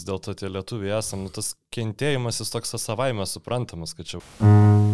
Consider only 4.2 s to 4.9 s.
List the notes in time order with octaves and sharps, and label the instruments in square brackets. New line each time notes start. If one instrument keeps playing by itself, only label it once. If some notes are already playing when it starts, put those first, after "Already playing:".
[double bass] G#2